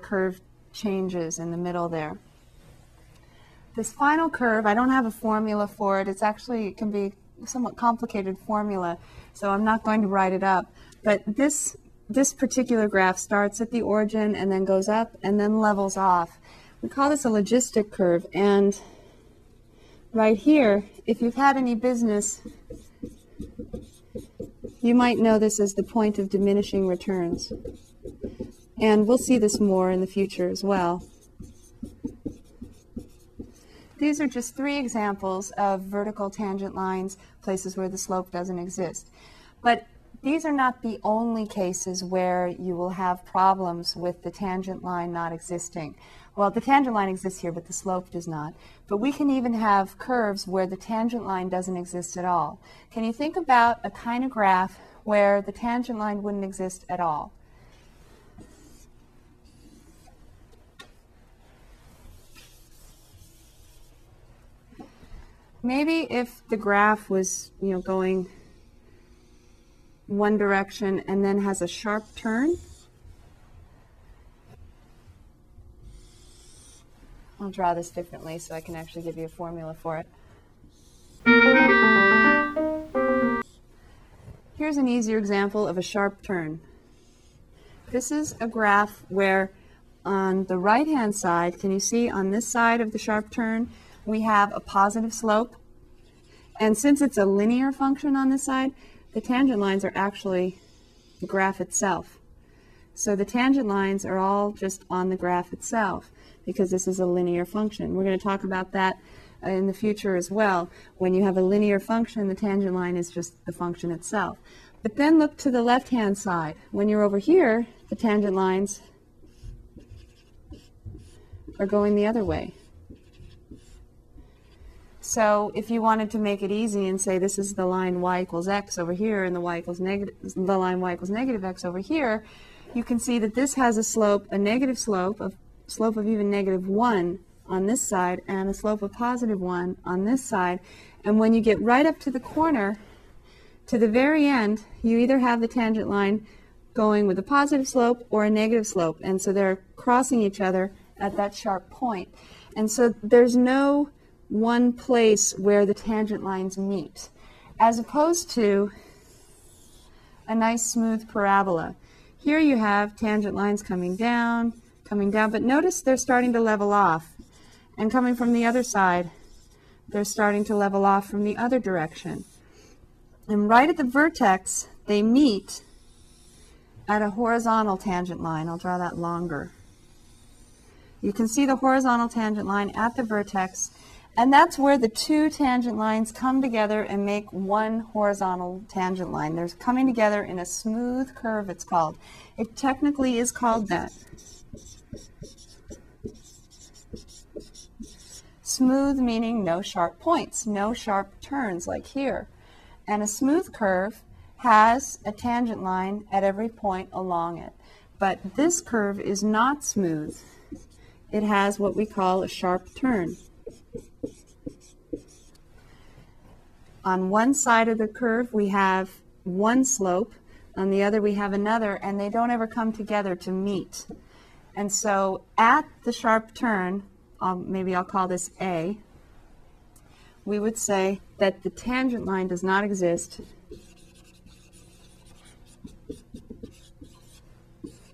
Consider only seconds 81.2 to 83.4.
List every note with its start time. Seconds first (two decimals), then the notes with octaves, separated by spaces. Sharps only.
81.26 A#3 A#4
81.40 A#4
81.46 C4
81.54 D#4
81.59 C4
81.63 A#3 G4
81.82 A3
81.96 G3
82.11 A3
82.24 D4
82.56 D#4
82.94 C4 G4
83.08 C4
83.22 A#3